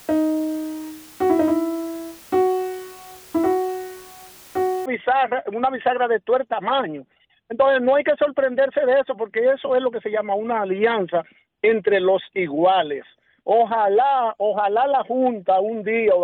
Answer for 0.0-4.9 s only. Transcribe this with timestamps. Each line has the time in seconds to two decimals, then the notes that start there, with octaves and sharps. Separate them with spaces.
0.09 D#4
1.20 F#4
1.29 E4
1.39 D#4
1.47 E4
2.32 F#4
3.34 E4
3.44 F#4
4.55 F#4